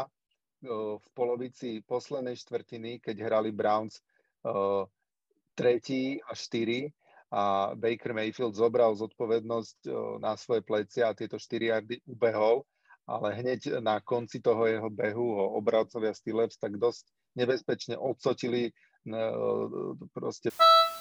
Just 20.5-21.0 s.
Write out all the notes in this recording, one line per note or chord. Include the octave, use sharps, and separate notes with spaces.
E5